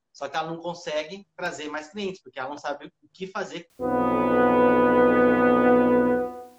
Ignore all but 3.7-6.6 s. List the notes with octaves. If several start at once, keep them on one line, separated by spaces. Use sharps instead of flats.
B1 F2 B3